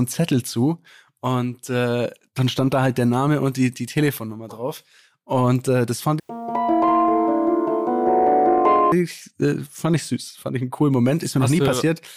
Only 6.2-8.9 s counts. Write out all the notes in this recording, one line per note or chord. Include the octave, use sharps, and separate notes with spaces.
A#3
A#3
B5
E4
C6
A#3
A3
D4
F4
A3
B3
F#3
D4
F4
G#3 C6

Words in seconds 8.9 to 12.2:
ich, äh, fand ich süß. Fand ich einen coolen Moment. Ist mir noch Hast nie du- passiert.